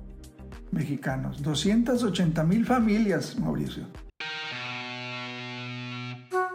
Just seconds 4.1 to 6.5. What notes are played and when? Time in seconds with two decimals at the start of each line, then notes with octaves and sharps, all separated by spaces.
4.21 A#4 G5
4.51 B2
6.32 F#4